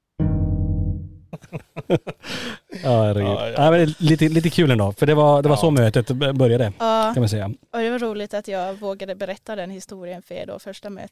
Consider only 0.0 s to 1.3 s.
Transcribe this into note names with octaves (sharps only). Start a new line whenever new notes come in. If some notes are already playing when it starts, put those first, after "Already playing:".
F1 A#1 G2 D#3